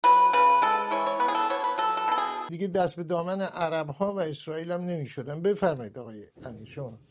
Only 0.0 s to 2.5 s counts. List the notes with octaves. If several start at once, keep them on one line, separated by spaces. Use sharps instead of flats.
F#3 B4
C#3 B4
G#3 A4
E3 C#5
C#5
B3 B4
G#4
A4
B3 C#5
B4
F#3 A4
A4
B2 A4
G#4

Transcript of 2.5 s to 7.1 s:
دیگه دست به دامن عرب ها و اسرائیل هم نمی شدن بفرمایید آقای امیر شما.